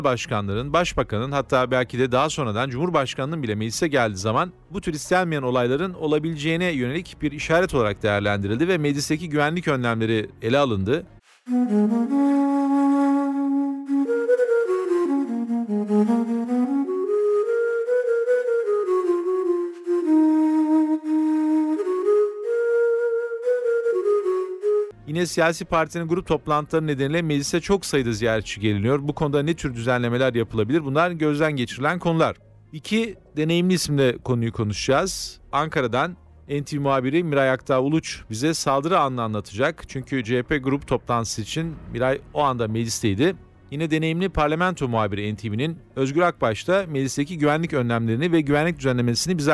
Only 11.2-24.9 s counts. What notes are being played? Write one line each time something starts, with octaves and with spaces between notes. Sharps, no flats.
B3
G#3
A#3
C#4
C#4
A#4
B4
B4
A#4
F#4
F4
C#4
A#3
A#3
G#3
G#3
A#3
A#3
B3
C#4
F#4
G#4
A#4
B4
A#4
B4
A#4
G#4
F#4
F4
F#4
F4
F4
D#4
D#4
G#4
F#4
G#4
A#4
B4
A#4
A#4
F#4
G#4
F#4
G#4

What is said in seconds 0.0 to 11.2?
başkanların, başbakanın hatta belki de daha sonradan Cumhurbaşkanının bile meclise geldiği zaman bu tür istenmeyen olayların olabileceğine yönelik bir işaret olarak değerlendirildi ve meclisteki güvenlik önlemleri ele alındı.